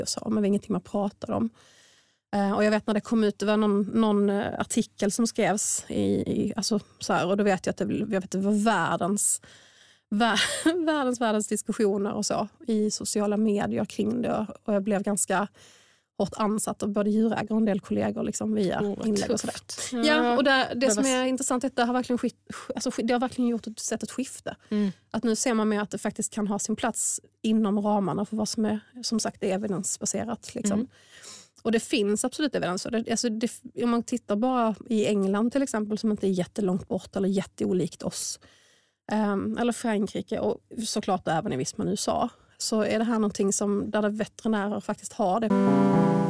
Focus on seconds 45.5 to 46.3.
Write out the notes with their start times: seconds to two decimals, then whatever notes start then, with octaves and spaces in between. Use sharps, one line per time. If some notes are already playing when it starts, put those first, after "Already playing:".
Already playing: G3 B3
45.67 C#3
45.93 E3